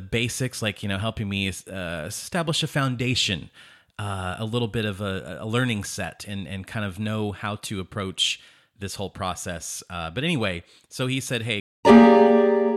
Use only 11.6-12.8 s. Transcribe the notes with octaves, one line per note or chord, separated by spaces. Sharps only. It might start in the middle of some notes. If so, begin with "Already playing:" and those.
A#3 G4 G#4 D5 A#5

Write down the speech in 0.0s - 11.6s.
basics, like you know, helping me uh, establish a foundation, uh, a little bit of a, a learning set, and and kind of know how to approach this whole process. Uh, but anyway, so he said, "Hey,